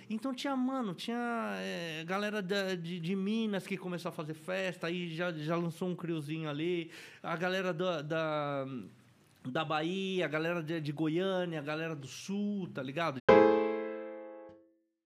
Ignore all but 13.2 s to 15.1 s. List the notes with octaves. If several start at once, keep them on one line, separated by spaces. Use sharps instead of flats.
A3 E4 G#4 C5